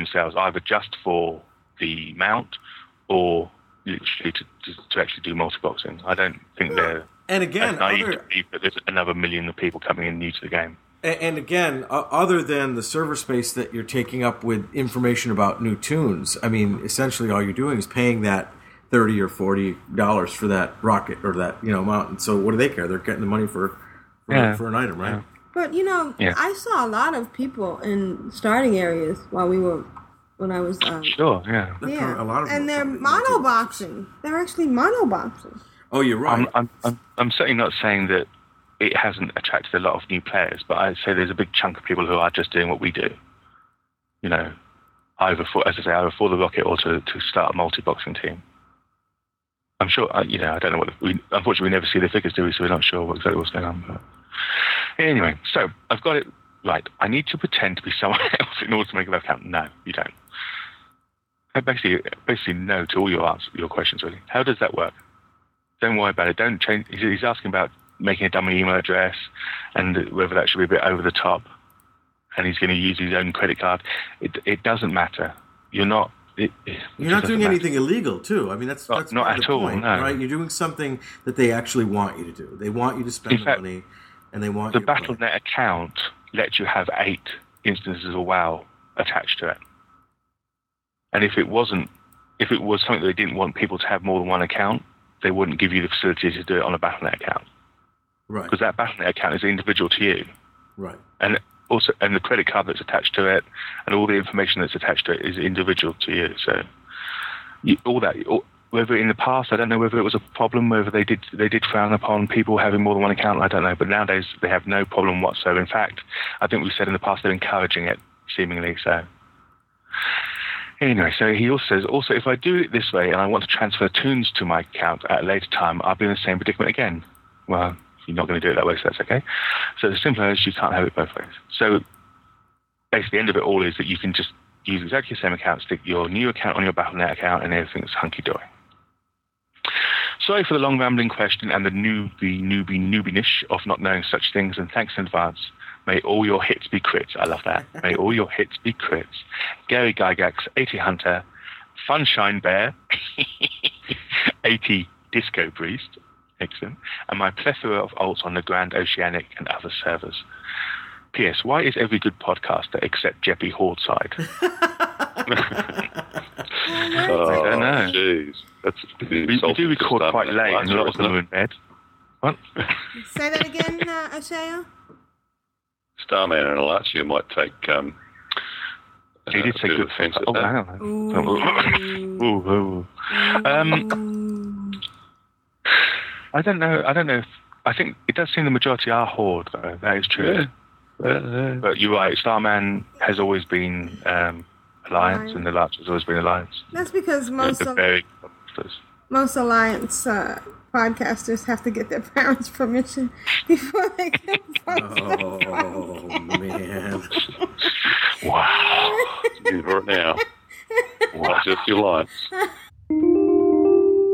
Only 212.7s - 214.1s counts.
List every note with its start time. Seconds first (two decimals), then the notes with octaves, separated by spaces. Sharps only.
212.90 D#4
213.03 F4
213.15 G4
213.28 F4
213.40 F4
213.52 D#4
213.65 G4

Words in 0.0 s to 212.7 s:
themselves, either just for the mount or literally to, to, to actually do multi-boxing. I don't think they're and again, naive other, to believe that there's another million of people coming in new to the game. A- And again, uh, other than the server space that you're taking up with information about new toons, I mean, essentially all you're doing is paying that thirty or forty dollars for that rocket or that you know mountain. So what do they care? They're getting the money for for, Yeah. for an item, right? But you know, Yeah. I saw a lot of people in starting areas while we were when I was um, Sure, yeah. yeah, a lot of and they're probably mono boxing. They're actually mono boxing. Oh, you're right. I'm, I'm, I'm, I'm certainly not saying that it hasn't attracted a lot of new players, but I'd say there's a big chunk of people who are just doing what we do. You know, either for, as I say, either for the rocket or to, to start a multi-boxing team. I'm sure. Uh, you know, I don't know what. The, we unfortunately we never see the figures, do we? So we're not sure what exactly what's going on. But anyway, so I've got it right. I need to pretend to be someone else in order to make a web account. No, you don't. Basically, basically, no to all your answer, your questions. Really, how does that work? Don't worry about it. Don't change. He's, asking about making a dummy email address and whether that should be a bit over the top. And he's going to use his own credit card. It it doesn't matter. You're not. It, it You're not doing matter. anything illegal, too. I mean, that's Not- that's not at all, point, no. right? You're doing something that they actually want you to do. They want you to spend fact, money, and they want The you to play. BattleNet account lets you have eight instances of WoW attached to it. And if it wasn't, if it was something that they didn't want people to have more than one account, they wouldn't give you the facility to do it on a BattleNet account Right, because that BattleNet account is individual to you, right. and also and the credit card that's attached to it, and all the information that's attached to it is individual to you. So you, all that. All, whether in the past, I don't know whether it was a problem, whether they did they did frown upon people having more than one account. I don't know, but nowadays they have no problem whatsoever. In fact, I think we've said in the past they're encouraging it, seemingly so. Anyway, so he also says, also if I do it this way and I want to transfer toons to my account at a later time, I'll be in the same predicament again. Well, you're not going to do it that way, so that's okay. So the simple as you can't have it both ways. So basically, the end of it all is that you can just use exactly the same account, stick your new account on your BattleNet account, and everything's hunky dory. Sorry for the long rambling question and the newbie, newbie, newbie-nish of not knowing such things, and thanks in advance. May all your hits be crits. I love that. May all your hits be crits. Gary Gygax, 80 Hunter, Funshine Bear, 80 Disco Priest, excellent, and my plethora of alts on the Grand Oceanic and other servers. P.S. Why is every good podcaster except Jeppy Hordside? Oh, I don't know. Jeez, that's We, we do record quite late, and a lot of them are in bed. What? Say that again, uh, Ashayo. Starman and Alatia might take. Um, He did uh, say a good offence at Oh, that. hang on. Ooh, ooh. Um, I don't know. I don't know. If, I think it does seem the majority are Horde, though. That is true. But you're right. Starman has always been um, Alliance, and the Larch has always been Alliance. That's because most the of, most alliance uh, podcasters have to get their parents' permission before they can post Oh man! Wow. You hear it now. Not just your lines.